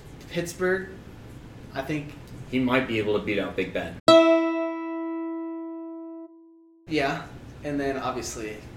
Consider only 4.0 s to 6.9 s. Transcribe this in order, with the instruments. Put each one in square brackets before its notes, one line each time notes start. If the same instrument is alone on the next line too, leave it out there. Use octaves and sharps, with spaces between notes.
[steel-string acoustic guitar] E4 [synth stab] E5